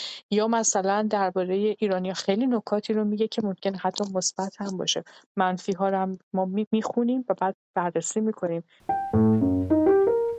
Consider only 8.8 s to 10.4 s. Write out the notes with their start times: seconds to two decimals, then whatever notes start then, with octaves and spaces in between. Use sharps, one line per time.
8.89 G5
9.13 A2
9.41 F#2
9.70 D#4
9.86 G4
10.07 A#4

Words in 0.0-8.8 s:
یا مثلا درباره ایرانیا خیلی نکاتی رو میگه که ممکن حتی مثبت هم باشه. منفی ها رو هم ما می‌خونیم و بعد بررسی می‌کنیم